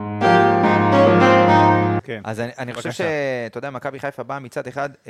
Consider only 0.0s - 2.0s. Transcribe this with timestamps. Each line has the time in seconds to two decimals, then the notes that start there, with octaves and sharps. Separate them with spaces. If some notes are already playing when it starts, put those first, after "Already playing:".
Already playing: G#2
0.21 F3 A#3 G4
0.63 G#2 D#4
0.92 C#4
1.05 F3 A#3
1.20 C4
1.47 G#2 D#4